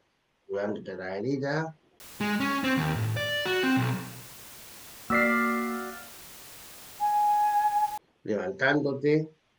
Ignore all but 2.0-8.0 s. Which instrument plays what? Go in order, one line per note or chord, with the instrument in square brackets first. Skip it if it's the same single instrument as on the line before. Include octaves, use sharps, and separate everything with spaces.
[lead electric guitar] G#3
C#4
C4
D#2
A2
D5
F#4
C4
B1
[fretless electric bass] A#3 [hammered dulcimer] F#4 D5 F5 [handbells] E6 B6 C7
[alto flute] G#5